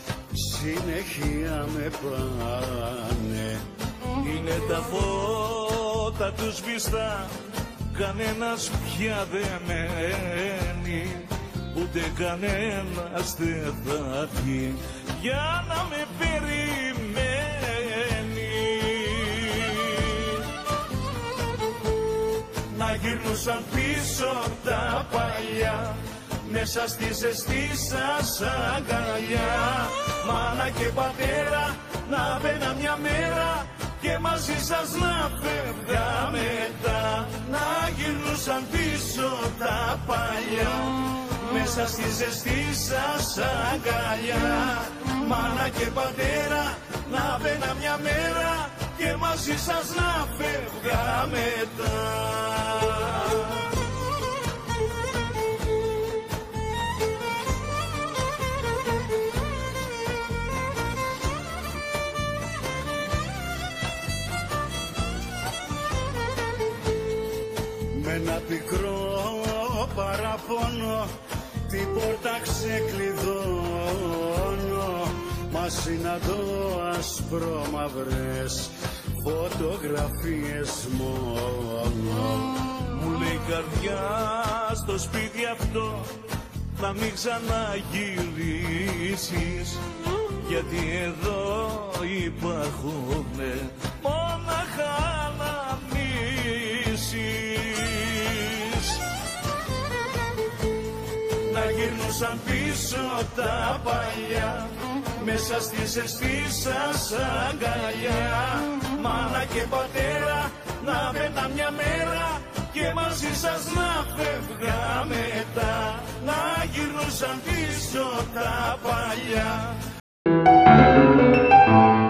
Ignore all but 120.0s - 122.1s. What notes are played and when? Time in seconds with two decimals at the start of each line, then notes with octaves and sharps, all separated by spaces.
120.26 E3
120.46 F#5
120.66 D2
120.78 C4
120.95 C#3
121.18 B3
121.34 E7
121.51 G5
121.67 A2